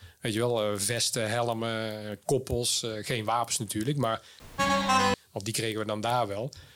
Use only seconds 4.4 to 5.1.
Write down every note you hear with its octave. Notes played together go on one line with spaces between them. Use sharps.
G2 C#4
C#4
C4
B3